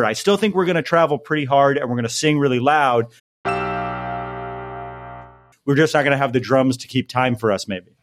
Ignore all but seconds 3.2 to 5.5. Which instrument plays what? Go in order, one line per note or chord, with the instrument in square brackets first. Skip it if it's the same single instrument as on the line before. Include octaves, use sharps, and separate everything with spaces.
[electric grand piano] B1 G4 F5 E6 E7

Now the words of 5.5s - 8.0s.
We're just not going to have the drums to keep time for us, maybe.